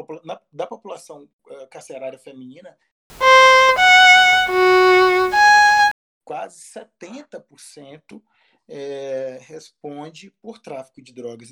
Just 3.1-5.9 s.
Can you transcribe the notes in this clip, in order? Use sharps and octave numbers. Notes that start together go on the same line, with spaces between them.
C5
F#5
F#4
G#5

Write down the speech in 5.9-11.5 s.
quase 70% é, responde por tráfico de drogas.